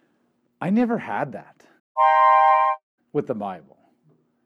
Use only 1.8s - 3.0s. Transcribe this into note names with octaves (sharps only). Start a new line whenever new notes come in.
D#5 G5 A#5 C6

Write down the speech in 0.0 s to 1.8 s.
I never had that